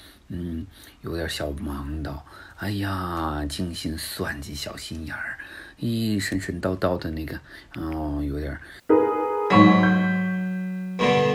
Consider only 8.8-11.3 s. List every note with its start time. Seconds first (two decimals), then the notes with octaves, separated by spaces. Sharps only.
8.89 G#4 A#4 B4
9.50 G#2 F#3 C#6 B6
9.83 G6
10.99 G2 B2 D3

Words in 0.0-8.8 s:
嗯，有点小忙叨，哎呀，精心算计，小心眼儿，一神神叨叨的那个，哦，有点